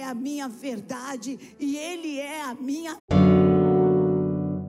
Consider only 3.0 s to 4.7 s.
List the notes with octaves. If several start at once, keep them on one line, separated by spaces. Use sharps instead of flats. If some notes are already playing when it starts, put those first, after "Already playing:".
F#2 D3 F#3 A#3 B3 F#4 F5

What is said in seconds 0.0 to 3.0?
é a minha verdade e Ele é a minha